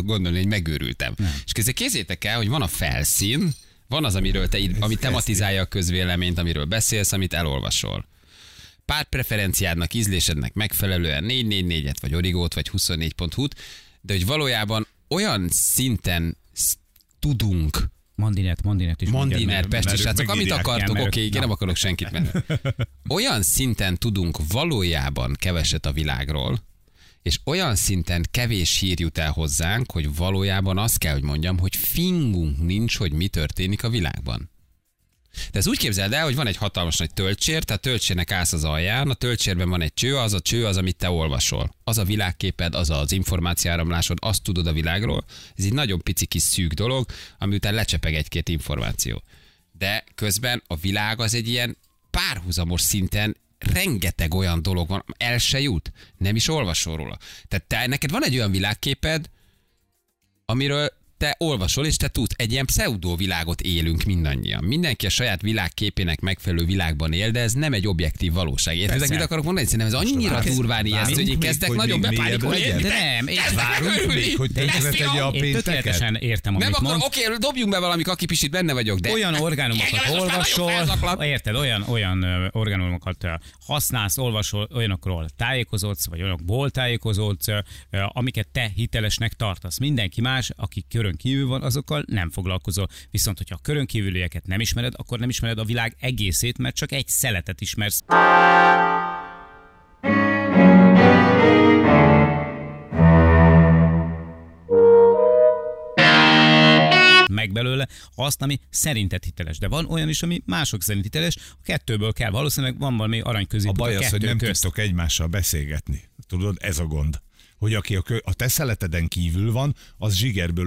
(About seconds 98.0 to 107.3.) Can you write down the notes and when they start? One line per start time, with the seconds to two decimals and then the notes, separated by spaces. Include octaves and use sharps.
98.11 F3 C#4 D#4 G4 A4
100.03 G#2 C#4
100.52 F#2 A#2 F3 G3 C#4
100.94 G2 B2 B3 C#4 G4 B4
101.37 A#3 D#4 G#4 A#4
101.83 E2 D3 A3 C#4
102.94 E2
104.70 G2 A#4
105.14 B4 D#5
105.99 D#2
106.92 F#4